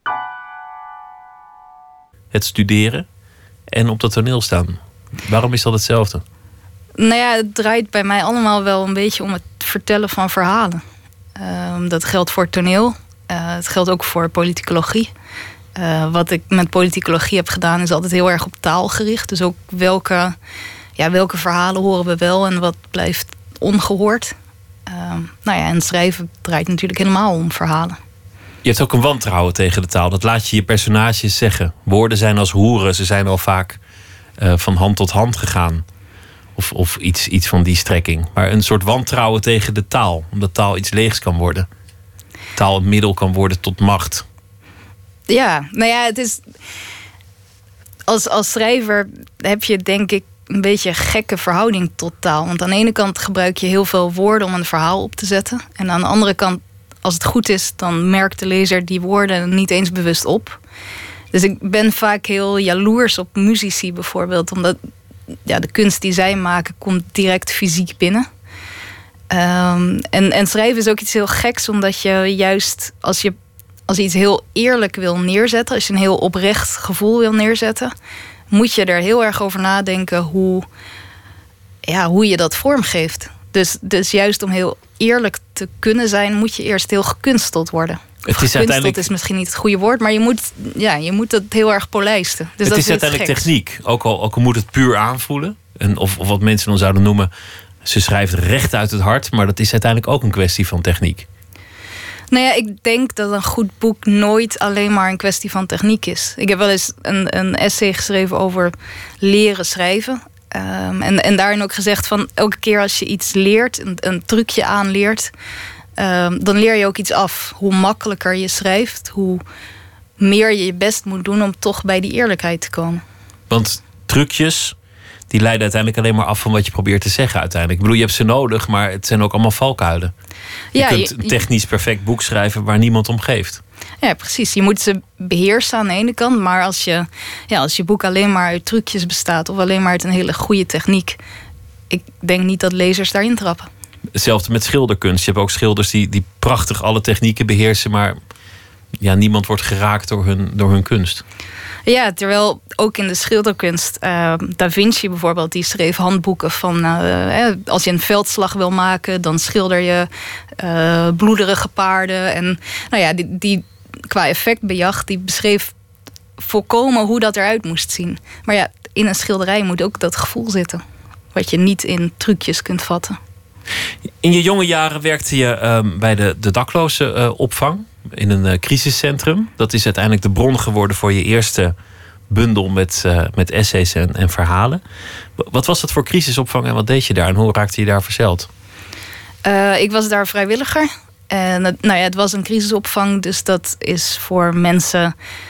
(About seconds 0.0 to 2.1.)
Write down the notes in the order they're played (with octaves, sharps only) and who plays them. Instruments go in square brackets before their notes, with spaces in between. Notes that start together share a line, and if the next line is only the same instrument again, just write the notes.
[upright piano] F#5 G#5 A5 B5 D6 F#6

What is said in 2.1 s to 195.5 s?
het studeren en op dat toneel staan. Waarom is dat hetzelfde? Nou ja, het draait bij mij allemaal wel een beetje om het vertellen van verhalen. Um, dat geldt voor toneel. Uh, het geldt ook voor politicologie. Uh, wat ik met politicologie heb gedaan is altijd heel erg op taal gericht. Dus ook welke, ja, welke verhalen horen we wel en wat blijft ongehoord. Uh, nou ja, en schrijven draait natuurlijk helemaal om verhalen. Je hebt ook een wantrouwen tegen de taal. Dat laat je je personages zeggen. Woorden zijn als hoeren. Ze zijn al vaak uh, van hand tot hand gegaan. Of, iets, iets van die strekking. Maar een soort wantrouwen tegen de taal. Omdat taal iets leegs kan worden. Taal een middel kan worden tot macht. Ja, nou ja, het is. Als, als schrijver heb je denk ik een beetje een gekke verhouding tot taal. Want aan de ene kant gebruik je heel veel woorden om een verhaal op te zetten. En aan de andere kant, als het goed is, dan merkt de lezer die woorden niet eens bewust op. Dus ik ben vaak heel jaloers op muzici bijvoorbeeld. Omdat ja, de kunst die zij maken komt direct fysiek binnen. Um, en, en schrijven is ook iets heel geks, omdat je juist als je, als iets heel eerlijk wil neerzetten, als je een heel oprecht gevoel wil neerzetten, moet je er heel erg over nadenken hoe, ja, hoe je dat vormgeeft. Dus, dus juist om heel eerlijk te kunnen zijn, moet je eerst heel gekunsteld worden. Het is uiteindelijk... is misschien niet het goede woord, maar je moet, ja, je moet het heel erg polijsten. Dus het dat is, uiteindelijk techniek. Ook al, ook al moet het puur aanvoelen. En of, of wat mensen dan zouden noemen, ze schrijft recht uit het hart. Maar dat is uiteindelijk ook een kwestie van techniek. Nou ja, ik denk dat een goed boek nooit alleen maar een kwestie van techniek is. Ik heb wel eens een, een essay geschreven over leren schrijven. Um, en, en daarin ook gezegd van elke keer als je iets leert, een, een trucje aanleert, um, dan leer je ook iets af. Hoe makkelijker je schrijft, hoe meer je je best moet doen om toch bij die eerlijkheid te komen. Want trucjes, die leiden uiteindelijk alleen maar af van wat je probeert te zeggen uiteindelijk. Ik bedoel, je hebt ze nodig, maar het zijn ook allemaal valkuilen. Je ja, kunt een technisch perfect boek schrijven waar niemand om geeft. Ja, precies. Je moet ze beheersen aan de ene kant. Maar als je, ja, als je boek alleen maar uit trucjes bestaat... of alleen maar uit een hele goede techniek... ik denk niet dat lezers daarin trappen. Hetzelfde met schilderkunst. Je hebt ook schilders die, die prachtig alle technieken beheersen... maar ja, niemand wordt geraakt door hun, door hun kunst. Ja, terwijl ook in de schilderkunst, uh, Da Vinci bijvoorbeeld, die schreef handboeken van uh, als je een veldslag wil maken, dan schilder je uh, bloederige paarden. En nou ja, die, die qua effectbejacht, die beschreef volkomen hoe dat eruit moest zien. Maar ja, in een schilderij moet ook dat gevoel zitten. Wat je niet in trucjes kunt vatten. In je jonge jaren werkte je ehm, bij de, de daklozenopvang in een uh, crisiscentrum. Dat is uiteindelijk de bron geworden voor je eerste bundel met, uh, met essays en, en verhalen. Wat was dat voor crisisopvang en wat deed je daar en hoe raakte je daar verzeld? Ik was daar vrijwilliger. En het, nou ja, het was een crisisopvang, dus dat is voor mensen,